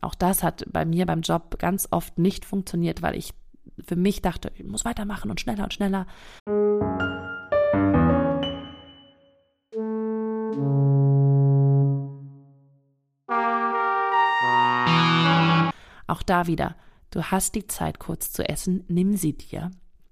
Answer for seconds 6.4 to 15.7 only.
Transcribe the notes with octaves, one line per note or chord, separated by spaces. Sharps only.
G#3
F#2
F6
D5
G2
E2
C#4
F#7
A3
C#3
A#3 G4
A#4
A#5
B2
E3
G2 C#4